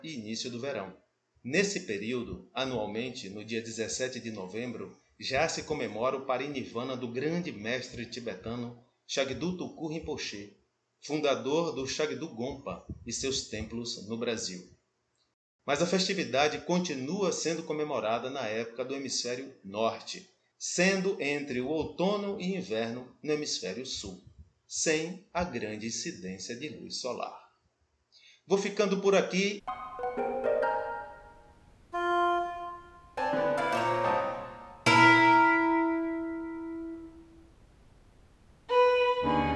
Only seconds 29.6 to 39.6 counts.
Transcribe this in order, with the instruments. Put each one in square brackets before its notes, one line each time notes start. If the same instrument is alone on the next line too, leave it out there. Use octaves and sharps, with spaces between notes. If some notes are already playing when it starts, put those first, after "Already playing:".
[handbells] F#5 C6 D#6
B4 F#5
B3 G#4 A#4 C5 G5
A#4 C5 D5 D#5
G#5 A#5 F6 G6 A#6
[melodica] F4
[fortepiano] C4 G#5 A5 [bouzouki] D4
[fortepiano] D3 B3
[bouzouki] B3 E4 [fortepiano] B4 D5 F5
[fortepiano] A#2 [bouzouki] C5 C#5 A#5
[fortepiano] C2 D#5 A5
[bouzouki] E4 A#4
[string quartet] B4
D#2 D3 C#4 D#4 G#4